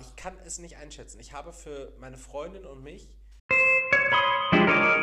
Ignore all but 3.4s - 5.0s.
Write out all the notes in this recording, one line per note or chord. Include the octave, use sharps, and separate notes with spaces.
C5
C#5
C#5 B5 C6 D#6
F3 G#3 D4 E4 G4
A#4 C#5 D#5 D6